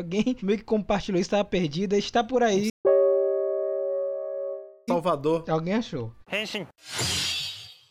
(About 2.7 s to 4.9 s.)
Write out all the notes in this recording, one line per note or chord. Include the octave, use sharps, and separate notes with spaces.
G4 C#5 D#5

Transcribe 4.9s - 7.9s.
Salvador. Alguém achou. Henshin.